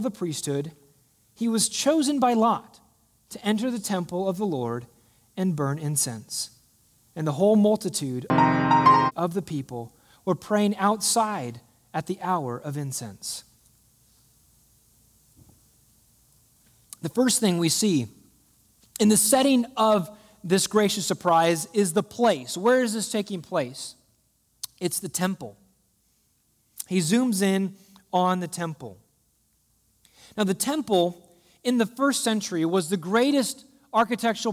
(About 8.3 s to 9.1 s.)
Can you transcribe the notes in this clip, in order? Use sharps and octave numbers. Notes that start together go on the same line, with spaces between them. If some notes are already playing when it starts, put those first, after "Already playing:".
Already playing: F2 C3 D#3 C6
A#5
A#5
C6
A#5